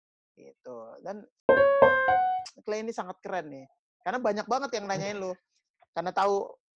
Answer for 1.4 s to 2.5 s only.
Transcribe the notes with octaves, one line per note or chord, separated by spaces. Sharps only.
C5
C#5
C5
F#5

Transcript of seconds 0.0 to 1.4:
Gitu. Dan